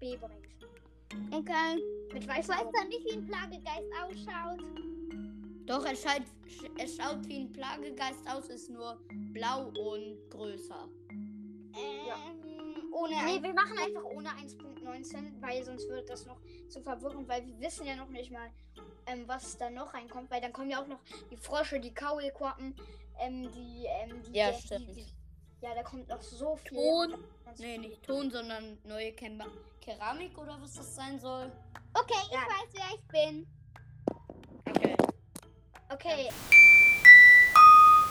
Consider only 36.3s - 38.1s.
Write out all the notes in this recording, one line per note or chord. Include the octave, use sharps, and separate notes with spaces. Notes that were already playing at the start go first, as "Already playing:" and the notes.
D7
B6
D#6